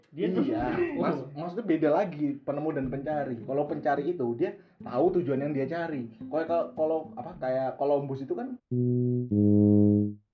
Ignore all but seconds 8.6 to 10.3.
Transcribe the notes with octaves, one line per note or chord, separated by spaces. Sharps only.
B2
G#2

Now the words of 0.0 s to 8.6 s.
Dia iya. tuh- Mas, maksudnya beda lagi penemu dan pencari. Kalau pencari itu dia tahu tujuan yang dia cari. Kalau kalau apa kayak Columbus itu kan